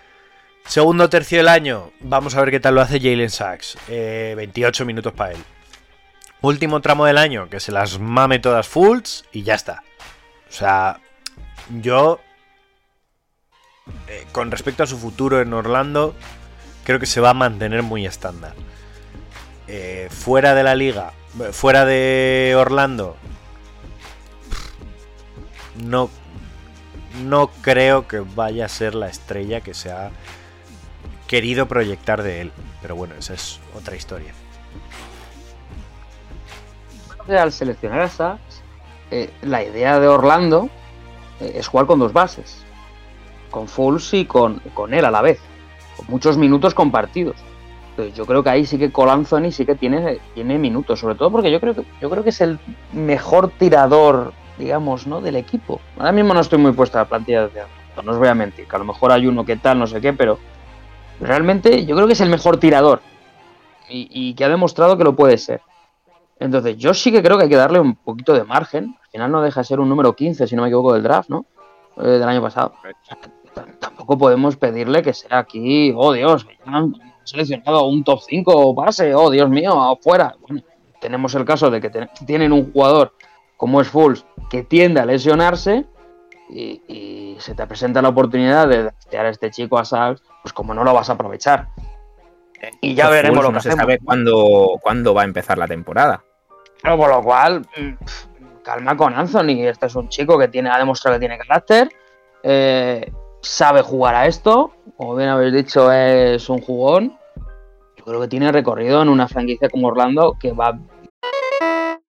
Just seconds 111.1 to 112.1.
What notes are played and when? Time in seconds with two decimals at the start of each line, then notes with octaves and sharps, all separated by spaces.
111.23 B4
111.32 C#5
111.42 C5
111.51 C#5
111.61 E4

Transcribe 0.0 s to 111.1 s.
Segundo tercio del año, vamos a ver qué tal lo hace Jalen Sachs. Eh, 28 minutos para él. Último tramo del año, que se las mame todas fulls y ya está. O sea, yo, eh, con respecto a su futuro en Orlando, creo que se va a mantener muy estándar. Eh, fuera de la liga, fuera de Orlando, no, no creo que vaya a ser la estrella que se ha querido proyectar de él. Pero bueno, esa es otra historia. Al seleccionar a Sachs, eh, la idea de Orlando eh, es jugar con dos bases. Con Fulls y con, con él a la vez. Con muchos minutos compartidos. Entonces yo creo que ahí sí que Cole Anthony sí que tiene, tiene minutos. Sobre todo porque yo creo que, yo creo que es el mejor tirador digamos, ¿no? Del equipo. Ahora mismo no estoy muy puesto a la plantilla de no os voy a mentir, que a lo mejor hay uno que tal, no sé qué, pero realmente yo creo que es el mejor tirador y, y que ha demostrado que lo puede ser. Entonces, yo sí que creo que hay que darle un poquito de margen. Al final no deja de ser un número 15, si no me equivoco, del draft, ¿no? Eh, del año pasado. T- tampoco podemos pedirle que sea aquí, oh Dios, seleccionado un top 5 base, oh Dios mío, afuera. Bueno, tenemos el caso de que ten- tienen un jugador como es Fulls que tiende a lesionarse y, y se te presenta la oportunidad de draftear a este chico a Sachs, pues como no lo vas a aprovechar. Y ya Fultz veremos lo que no se sabe cuándo, cuándo va a empezar la temporada. Claro, por lo cual, calma con Anthony. Este es un chico que tiene, ha demostrado que tiene carácter, eh, sabe jugar a esto. Como bien habéis dicho, es un jugón. Yo creo que tiene recorrido en una franquicia como Orlando que va